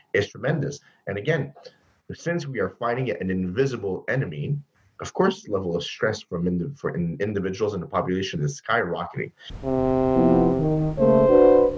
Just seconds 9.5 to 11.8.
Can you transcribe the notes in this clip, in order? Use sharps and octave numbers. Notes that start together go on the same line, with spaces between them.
C3
F3 B3 E4
D#3
C#3 A3 A#3 C5
D4 F#4 B4